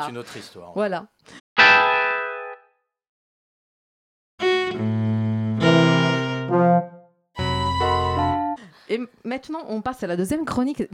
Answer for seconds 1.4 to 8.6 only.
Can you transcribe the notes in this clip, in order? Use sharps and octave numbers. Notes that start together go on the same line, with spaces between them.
G#4 B4 E5 G5 A5
F#4
A2
C3 E3 A#4
F3
F1 C3 F#3 B5
F#4 A4 A#4 D#5 F#5 C6
D4 F5 A5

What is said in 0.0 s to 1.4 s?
C'est une autre histoire. Voilà.